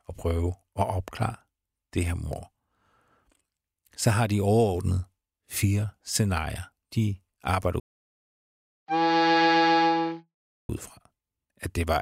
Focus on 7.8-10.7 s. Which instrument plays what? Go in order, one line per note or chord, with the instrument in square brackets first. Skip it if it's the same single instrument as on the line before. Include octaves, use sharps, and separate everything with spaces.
[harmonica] E3 G#5